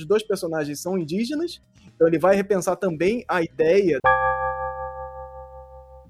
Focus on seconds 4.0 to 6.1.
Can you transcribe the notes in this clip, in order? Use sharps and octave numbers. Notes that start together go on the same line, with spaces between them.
C2 C5 G5 A5 D6 G#6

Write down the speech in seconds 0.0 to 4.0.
os dois personagens são indígenas, então ele vai repensar também a ideia